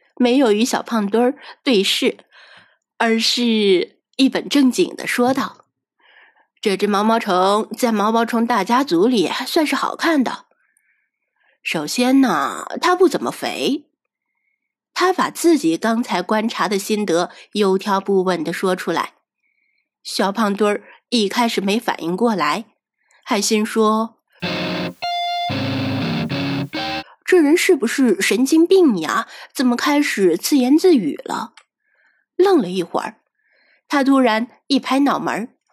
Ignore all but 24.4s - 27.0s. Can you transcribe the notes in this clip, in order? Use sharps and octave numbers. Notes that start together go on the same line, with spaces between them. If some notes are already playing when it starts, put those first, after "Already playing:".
F3 F#3 G#3 C4 D#4
F5
G#2 C3 C4 C#4
D3 E3 G3 A#3
C#3 F3 F#3 C#4
D#4 C#5 G5